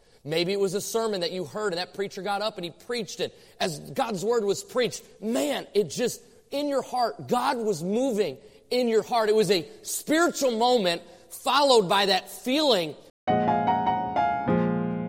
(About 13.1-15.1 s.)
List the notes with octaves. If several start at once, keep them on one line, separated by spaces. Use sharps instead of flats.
A#2 F3 G#3 D#5 F#5
F5 G#5
F#5 A#5
F#5 A#5
F5 G#5
A#2 F3 G#3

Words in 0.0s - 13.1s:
Maybe it was a sermon that you heard and that preacher got up and he preached it. As God's word was preached, man, it just, in your heart, God was moving in your heart. It was a spiritual moment followed by that feeling